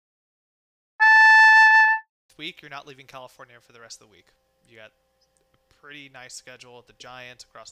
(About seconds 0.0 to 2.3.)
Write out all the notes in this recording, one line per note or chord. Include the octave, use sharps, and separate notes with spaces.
A5